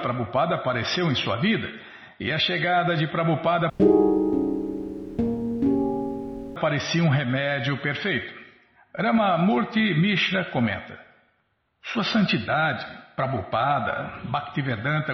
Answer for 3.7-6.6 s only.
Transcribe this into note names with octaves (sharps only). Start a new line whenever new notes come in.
G3 D#4 E4 F#4 G#4 A4
C#4
A#3
C#4 G4